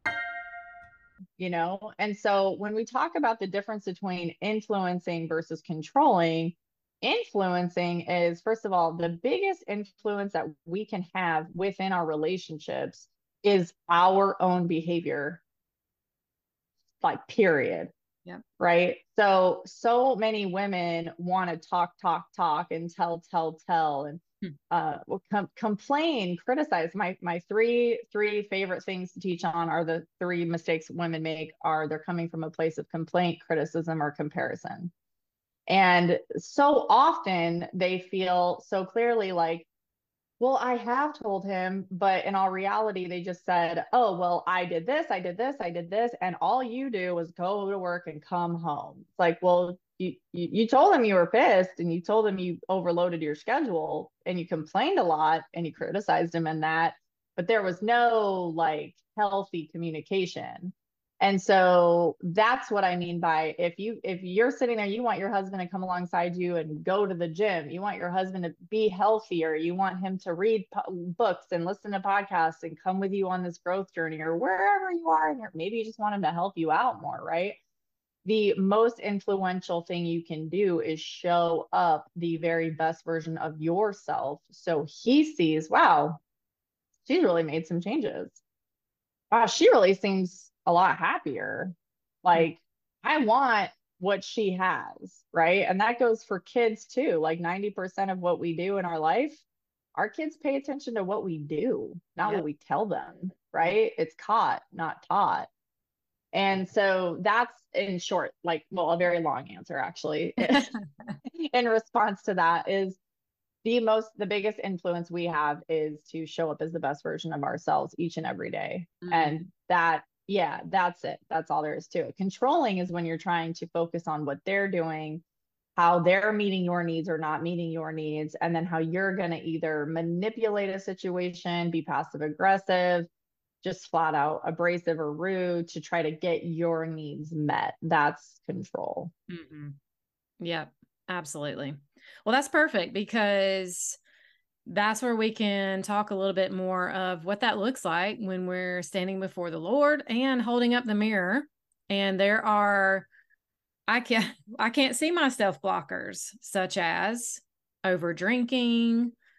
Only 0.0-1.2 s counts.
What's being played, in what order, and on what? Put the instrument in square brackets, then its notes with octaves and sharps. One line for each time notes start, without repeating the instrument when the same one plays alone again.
[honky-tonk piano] F5 F6 G6 A#6 C7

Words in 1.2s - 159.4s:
you know? And so when we talk about the difference between influencing versus controlling, influencing is first of all the biggest influence that we can have within our relationships is our own behavior like period. Yeah right? So so many women want to talk talk talk and tell tell tell and uh com- complain criticize my my three three favorite things to teach on are the three mistakes women make are they're coming from a place of complaint criticism or comparison and so often they feel so clearly like, well, I have told him, but in all reality, they just said, oh, well, I did this, I did this, I did this. And all you do was go to work and come home. It's like, well, you, you, told him you were pissed and you told him you overloaded your schedule and you complained a lot and you criticized him in that, but there was no like healthy communication. And so that's what I mean by if you if you're sitting there, you want your husband to come alongside you and go to the gym. You want your husband to be healthier. You want him to read po- books and listen to podcasts and come with you on this growth journey or wherever you are. And maybe you just want him to help you out more, right? The most influential thing you can do is show up the very best version of yourself. So he sees, wow, she's really made some changes. Wow, she really seems a lot happier. Like I want what she has, right? And that goes for kids too. Like 90% of what we do in our life, our kids pay attention to what we do, not yep. what we tell them, right? It's caught, not taught. And so that's in short, like, well, a very long answer actually in response to that is the most, the biggest influence we have is to show up as the best version of ourselves each and every day. Mm-hmm. And that yeah, that's it. That's all there is to it. Controlling is when you're trying to focus on what they're doing, how they're meeting your needs or not meeting your needs, and then how you're going to either manipulate a situation, be passive aggressive, just flat out abrasive or rude to try to get your needs met. That's control. Mm-hmm. Absolutely. Well, that's perfect because that's where we can talk a little bit more of what that looks like when we're standing before the Lord and holding up the mirror. And there are I can't I can't see myself blockers such as over drinking,